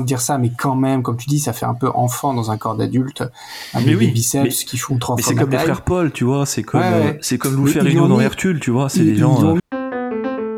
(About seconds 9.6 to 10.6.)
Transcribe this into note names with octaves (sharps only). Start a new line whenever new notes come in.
C4
B3
A3
C4
A3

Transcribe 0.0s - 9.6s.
de dire ça, mais quand même comme tu dis ça fait un peu enfant dans un corps d'adulte avec Mais des oui, biceps mais- qui font trois mais fois c'est comme les taille. frères Paul tu vois c'est comme Ouais, euh, ouais. c'est comme Lou Ferrigno dans Hercule tu vois c'est Ils, des gens ils ont euh,